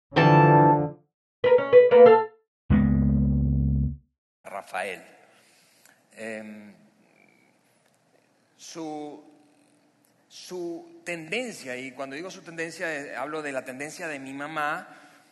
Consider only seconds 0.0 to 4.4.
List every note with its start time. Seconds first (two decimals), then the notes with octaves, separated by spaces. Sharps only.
0.16 G2 D3 E3 F3 A5
1.44 A#4 B4
1.58 C#4
1.73 B4
1.91 A#3 B3 B4
2.06 A4 F5
2.70 C#2 G#3 A#3 B3